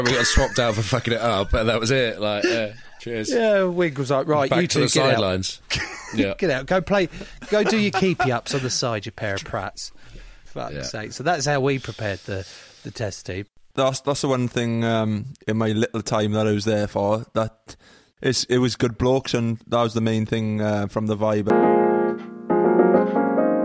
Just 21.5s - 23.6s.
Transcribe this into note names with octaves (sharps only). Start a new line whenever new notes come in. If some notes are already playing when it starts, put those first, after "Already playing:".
Already playing: F3 G#3 A#3
F3 G#3
F3 G#3
F#3 A#3
F#3 A#3
G#3 C4
A#3 C#4
C4 D#4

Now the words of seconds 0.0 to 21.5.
We got swapped out for fucking it up, and that was it. Like, yeah, cheers. Yeah, Wig was like, right, Back you to two the get out. sidelines. Yeah. Get out. Go play. Go do your keepy ups on the side, you pair of prats. Fuck's Yeah. sake. So that's how we prepared the, the test team. That's that's the one thing um, in my little time that I was there for. That it's, it was good blokes, and that was the main thing uh, from the vibe